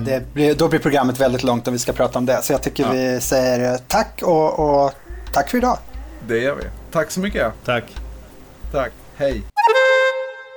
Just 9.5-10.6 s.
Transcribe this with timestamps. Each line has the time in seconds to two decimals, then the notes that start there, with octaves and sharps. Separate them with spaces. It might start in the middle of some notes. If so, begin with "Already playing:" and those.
9.57 G#5
9.62 A#5
9.68 A4
9.74 C5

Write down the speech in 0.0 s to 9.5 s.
det blir, då blir programmet väldigt långt om vi ska prata om det. Så jag tycker Ja. vi säger eh, tack och, och tack för idag. Det gör vi. Tack så mycket. Tack. Tack. Hej.